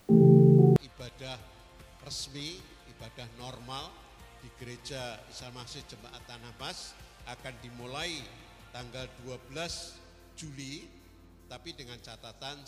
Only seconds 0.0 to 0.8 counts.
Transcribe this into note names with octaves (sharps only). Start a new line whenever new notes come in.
C#3 E3 A3 G4
F#4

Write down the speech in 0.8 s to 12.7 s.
ibadah resmi, ibadah normal di gereja Isa Masih Jemaat Tanah Mas akan dimulai tanggal 12 Juli tapi dengan catatan